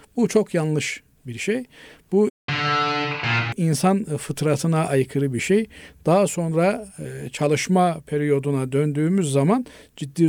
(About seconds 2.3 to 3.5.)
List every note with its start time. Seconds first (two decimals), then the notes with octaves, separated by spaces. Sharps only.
2.49 D3
3.24 A#2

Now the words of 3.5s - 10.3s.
insan fıtratına aykırı bir şey. Daha sonra e, çalışma periyoduna döndüğümüz zaman ciddi